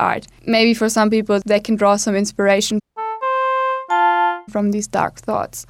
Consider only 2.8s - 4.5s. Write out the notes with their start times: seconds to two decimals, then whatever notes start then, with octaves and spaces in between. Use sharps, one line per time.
2.98 A4
3.22 C5
3.90 F4 A5